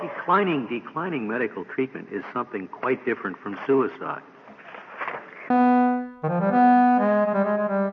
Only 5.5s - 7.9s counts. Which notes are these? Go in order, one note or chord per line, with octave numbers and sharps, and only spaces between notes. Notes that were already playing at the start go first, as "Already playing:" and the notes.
Already playing: B3
D#3
F3
G3
B3
G#3
G#3
G3
G#3
G#3
G3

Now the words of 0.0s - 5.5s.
Declining, declining medical treatment is something quite different from suicide.